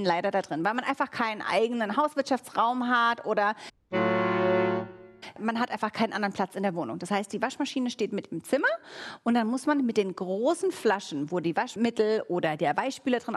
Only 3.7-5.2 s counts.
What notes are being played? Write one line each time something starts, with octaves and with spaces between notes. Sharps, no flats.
A2 F#3 F4